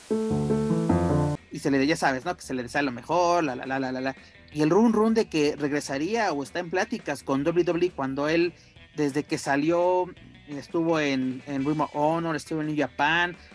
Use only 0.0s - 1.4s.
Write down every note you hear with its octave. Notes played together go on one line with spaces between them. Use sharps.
A3
D2
A3
E3
F2
D3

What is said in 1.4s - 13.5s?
y se le, ya sabes, ¿no? Que se le desea lo mejor, la, la, la, la, la, y el run run de que regresaría o está en pláticas con WWE cuando él, desde que salió, estuvo en, en Ring of Honor, estuvo en New Japan,